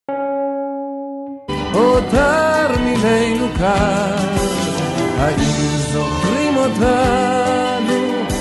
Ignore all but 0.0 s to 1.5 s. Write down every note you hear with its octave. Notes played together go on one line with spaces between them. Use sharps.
C#4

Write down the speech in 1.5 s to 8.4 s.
עוד תרמילנו כאן. האם זוכרים אותנו